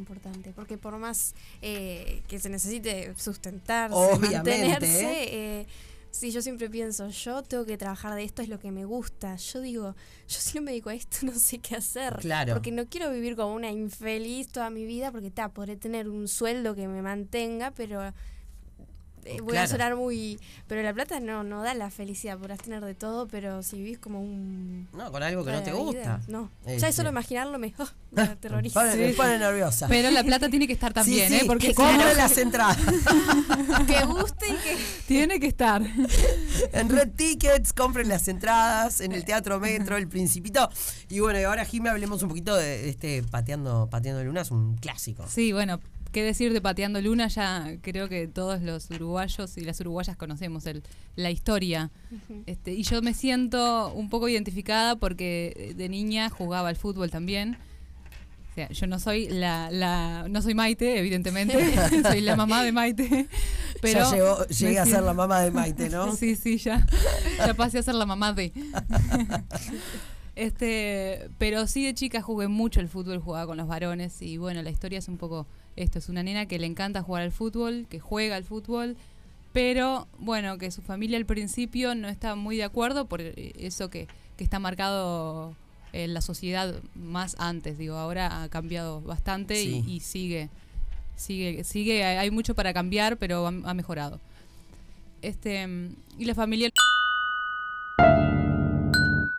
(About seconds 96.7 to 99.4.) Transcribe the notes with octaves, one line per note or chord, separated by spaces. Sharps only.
D#6 F#6 F#7
F#1 D2 E5 F5
F#6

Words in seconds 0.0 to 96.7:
importante, porque por más eh, que se necesite sustentarse, Obviamente. mantenerse, eh, sí, yo siempre pienso, yo tengo que trabajar de esto, es lo que me gusta. Yo digo, yo si no me dedico a esto, no sé qué hacer. Claro. Porque no quiero vivir como una infeliz toda mi vida, porque ta, podré tener un sueldo que me mantenga, pero eh, voy Claro. a sonar muy... Pero la plata no, no da la felicidad, podrás tener de todo, pero si vivís como un... No, con algo que no te gusta. vida, No, Este. ya es solo imaginarlo me, oh, me aterroriza. Pone- Me pone nerviosa. Pero la plata tiene que estar también, Sí, sí, ¿eh? Porque que si compre las entradas. que guste y que... tiene que estar. En Red Tickets, compren las entradas en el Teatro Metro, El Principito. Y bueno, y ahora Jimmy hablemos un poquito de este Pateando, Pateando Lunas, un clásico. Sí, bueno, qué decir de Pateando Luna, ya creo que todos los uruguayos y las uruguayas conocemos el, la historia. Este, y yo me siento un poco identificada porque de niña jugaba al fútbol también. O sea, yo no soy la, la no soy Maite, evidentemente, soy la mamá de Maite. Pero ya llegó, llegué a ser la mamá de Maite, ¿no? Sí, sí, ya, ya pasé a ser la mamá de. Este, pero sí de chica jugué mucho el fútbol, jugaba con los varones y bueno, la historia es un poco esto, es una nena que le encanta jugar al fútbol, que juega al fútbol, pero bueno, que su familia al principio no está muy de acuerdo por eso que, que está marcado en la sociedad más antes, digo, ahora ha cambiado bastante y- Sí. y, sigue, sigue, sigue, hay mucho para cambiar, pero ha, ha mejorado. Este, y la familia